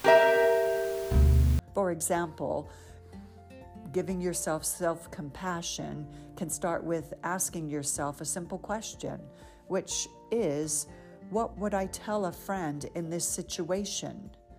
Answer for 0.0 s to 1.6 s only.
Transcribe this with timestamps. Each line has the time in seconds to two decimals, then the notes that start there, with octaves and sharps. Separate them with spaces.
0.04 G4 A#4 E5
1.11 D2 B2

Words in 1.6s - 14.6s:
For example, giving yourself self compassion can start with asking yourself a simple question, which is, What would I tell a friend in this situation?